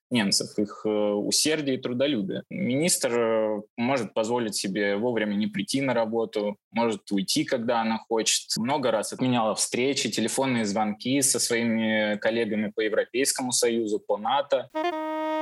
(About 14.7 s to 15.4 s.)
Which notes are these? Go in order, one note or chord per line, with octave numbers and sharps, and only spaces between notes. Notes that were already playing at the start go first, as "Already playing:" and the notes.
D#4
F4
D#4